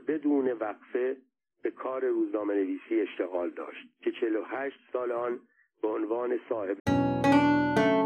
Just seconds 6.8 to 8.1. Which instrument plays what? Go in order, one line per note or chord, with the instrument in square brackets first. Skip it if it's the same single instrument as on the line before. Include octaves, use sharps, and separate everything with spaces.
[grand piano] E2 B2 F#3 [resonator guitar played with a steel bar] C#4
[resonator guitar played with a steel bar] C#4
D4
[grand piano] C#3 F#3 C#4 [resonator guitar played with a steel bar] A3